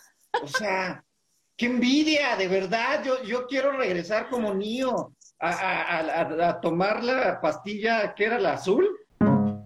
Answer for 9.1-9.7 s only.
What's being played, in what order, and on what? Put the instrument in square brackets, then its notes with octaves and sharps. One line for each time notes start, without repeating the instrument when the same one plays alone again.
[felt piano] G#3
C#3
G#2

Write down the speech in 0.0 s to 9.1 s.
O sea, qué envidia, de verdad. Yo, yo quiero regresar como niño a tomar la pastilla que era la azul